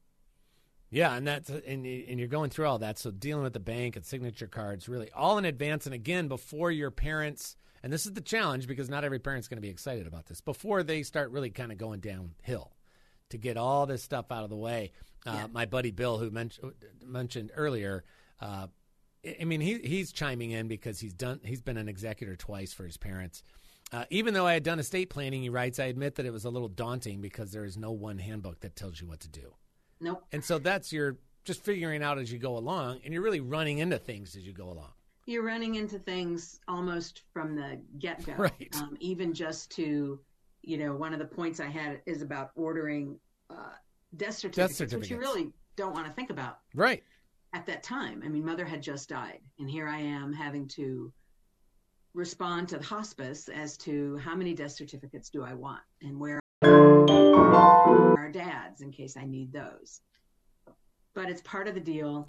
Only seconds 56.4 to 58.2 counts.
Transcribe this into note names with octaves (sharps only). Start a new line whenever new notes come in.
D3 F3 D4 C6 G#6
D4 G4 G7
B1 E3 A#5 C#6
B4 F5 A5 C6
E3 F#3 B3 F4 A4 B4